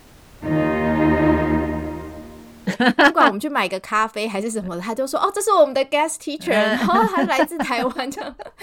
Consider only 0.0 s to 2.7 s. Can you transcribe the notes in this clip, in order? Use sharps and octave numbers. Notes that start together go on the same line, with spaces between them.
D#2 D#4 F4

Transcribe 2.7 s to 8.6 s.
不管我们去买个咖啡还是什么的，他就说：“哦，这是我们的 guest teacher，然后他来自台湾。”这样，